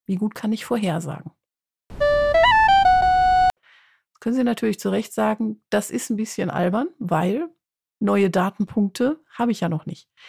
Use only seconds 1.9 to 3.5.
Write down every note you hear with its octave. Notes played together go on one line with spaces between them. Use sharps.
D5
E5
B5
A5
G5
F#5
F#5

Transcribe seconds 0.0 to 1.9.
Wie gut kann ich vorhersagen?